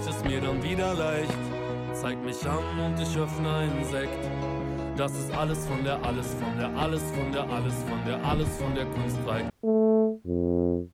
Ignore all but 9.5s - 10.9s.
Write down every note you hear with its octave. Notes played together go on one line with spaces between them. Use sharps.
A3
F2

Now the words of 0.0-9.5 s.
es mir dann wieder leicht. Zeig mich an und ich öffne einen Sekt. Das ist alles von der, alles von der, alles von der, alles von der, alles von der Kunstwelt